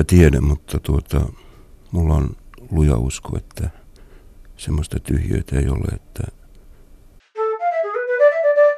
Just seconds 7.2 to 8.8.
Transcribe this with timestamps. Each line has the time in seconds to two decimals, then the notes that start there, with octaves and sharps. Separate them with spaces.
7.36 A4
7.59 F5
7.71 E5
7.83 G#4
7.95 B4
8.07 B4
8.19 D5
8.31 E5
8.43 D5
8.55 D5